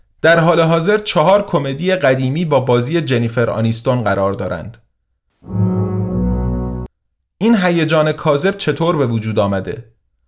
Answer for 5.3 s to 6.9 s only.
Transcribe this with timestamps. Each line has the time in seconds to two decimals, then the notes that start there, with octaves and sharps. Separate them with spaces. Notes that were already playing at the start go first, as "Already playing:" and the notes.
5.44 A1 G#2 F#3
6.05 B1 B2 F#3